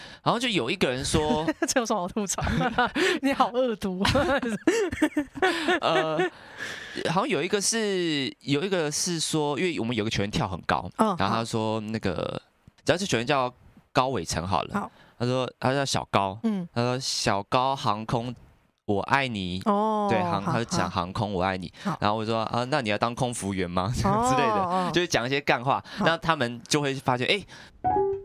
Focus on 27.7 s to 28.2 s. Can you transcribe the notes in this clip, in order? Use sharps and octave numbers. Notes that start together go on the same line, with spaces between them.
F#5
G#5
G4